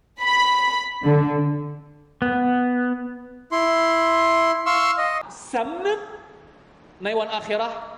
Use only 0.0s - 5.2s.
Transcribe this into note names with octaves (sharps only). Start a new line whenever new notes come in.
B5
D3
B3
E4 C6
F5 C6 C#6 E6
D#5